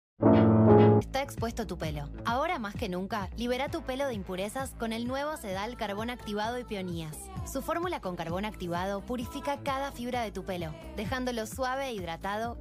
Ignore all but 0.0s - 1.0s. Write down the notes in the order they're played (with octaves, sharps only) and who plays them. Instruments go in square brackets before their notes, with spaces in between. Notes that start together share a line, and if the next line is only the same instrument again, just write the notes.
[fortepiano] F#2 F3 A3 D4 [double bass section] A2
[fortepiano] F3 G#3 D4 G#4